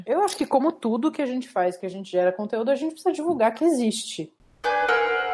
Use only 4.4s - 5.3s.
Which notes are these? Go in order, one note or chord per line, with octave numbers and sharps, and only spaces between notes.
D4 B4 G#5 G6
A#4 C5 F#5 E6